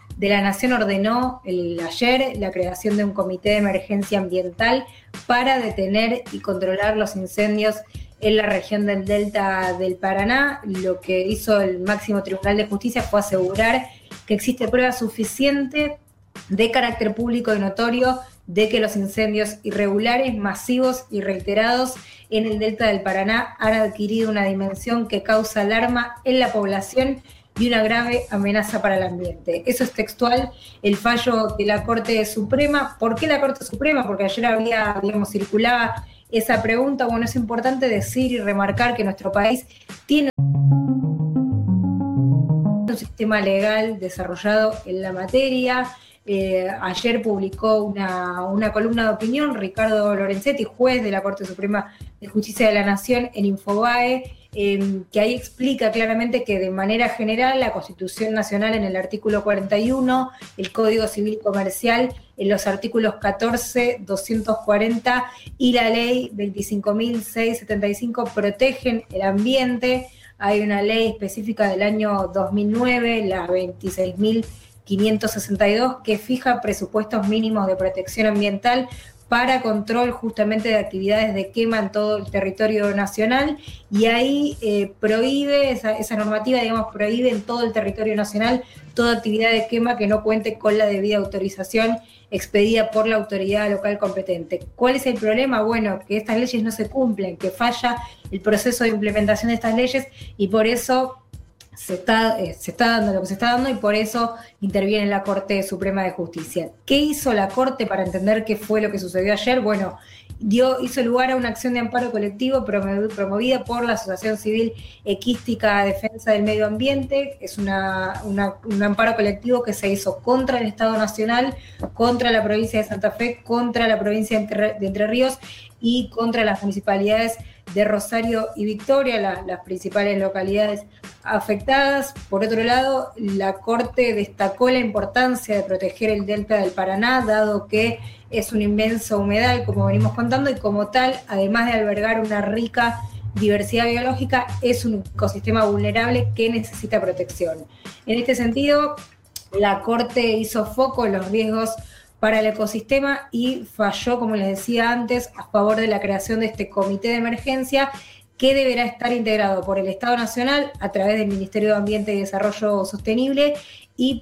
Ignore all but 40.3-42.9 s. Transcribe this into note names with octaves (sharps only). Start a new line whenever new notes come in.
C#3
C#3
C#4
C4
D#3
D#3
C4
G#2
F#3
C#4
C#4
C3
D#3
D#3
G#3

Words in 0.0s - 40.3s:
de la Nación ordenó el, ayer la creación de un comité de emergencia ambiental para detener y controlar los incendios en la región del Delta del Paraná. Lo que hizo el máximo Tribunal de Justicia fue asegurar que existe prueba suficiente de carácter público y notorio de que los incendios irregulares, masivos y reiterados en el delta del Paraná han adquirido una dimensión que causa alarma en la población y una grave amenaza para el ambiente. Eso es textual el fallo de la Corte Suprema. ¿Por qué la Corte Suprema? Porque ayer había, digamos, circulaba esa pregunta. Bueno, es importante decir y remarcar que nuestro país tiene